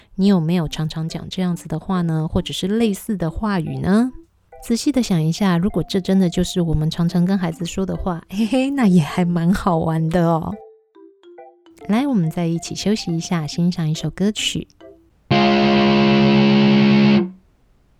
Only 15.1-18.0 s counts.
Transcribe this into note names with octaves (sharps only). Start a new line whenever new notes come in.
G#3 F4